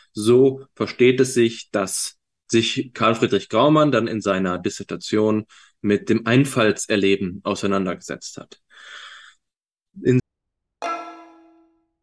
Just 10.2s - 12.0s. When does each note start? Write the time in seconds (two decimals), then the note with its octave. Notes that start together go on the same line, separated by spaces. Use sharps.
10.82 E4 F5 G#5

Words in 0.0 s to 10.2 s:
so versteht es sich, dass sich Karl Friedrich Graumann dann in seiner Dissertation mit dem Einfallserleben auseinandergesetzt hat in